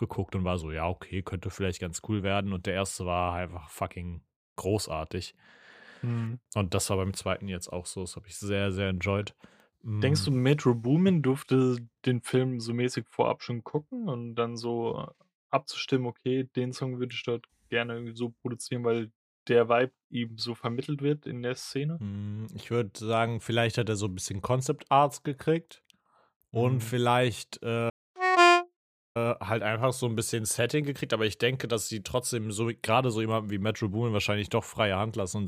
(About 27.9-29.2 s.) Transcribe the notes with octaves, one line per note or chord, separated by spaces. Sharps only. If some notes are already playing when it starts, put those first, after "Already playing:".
F#4
F4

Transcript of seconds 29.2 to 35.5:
halt einfach so ein bisschen Setting gekriegt, aber ich denke, dass sie trotzdem so gerade so jemanden wie Metro Boomin wahrscheinlich doch freie Hand lassen und